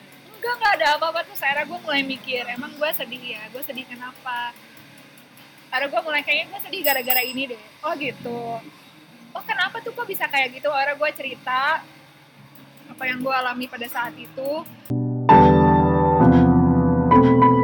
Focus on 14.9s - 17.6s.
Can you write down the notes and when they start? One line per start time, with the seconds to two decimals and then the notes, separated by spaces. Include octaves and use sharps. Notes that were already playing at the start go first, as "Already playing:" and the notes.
Already playing: B2 G3 D4
15.29 E2 D3 G3 D4 A5
16.20 E2 C3 F3 B3
17.11 B2 A3 C4 B5
17.42 B5